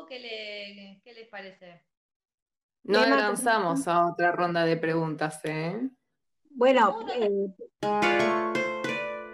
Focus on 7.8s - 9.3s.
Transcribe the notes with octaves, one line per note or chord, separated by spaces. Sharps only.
G#3
F4 B4 C#5 D5
A3 C#6
C5
B4 D5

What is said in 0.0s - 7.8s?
¿Qué, le, qué les parece? No avanzamos a otra ronda de preguntas, ¿eh? Bueno, eh,